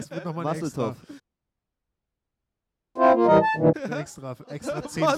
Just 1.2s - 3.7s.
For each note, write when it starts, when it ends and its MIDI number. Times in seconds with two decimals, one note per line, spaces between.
2.98 3.12 60
2.98 3.12 64
2.98 3.12 65
2.98 3.12 72
3.13 3.26 58
3.13 3.26 65
3.26 3.38 45
3.26 3.38 52
3.26 3.38 55
3.26 3.38 70
3.26 3.38 75
3.42 3.54 81
3.57 3.69 43
3.57 3.69 46
3.57 3.69 51
3.57 3.69 52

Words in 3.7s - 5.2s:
extra, extra zehn Was?